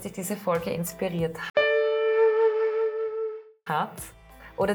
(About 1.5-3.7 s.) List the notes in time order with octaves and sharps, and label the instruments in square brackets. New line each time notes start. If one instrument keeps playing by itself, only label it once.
[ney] A4 [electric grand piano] D5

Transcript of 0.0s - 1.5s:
dich diese Folge inspiriert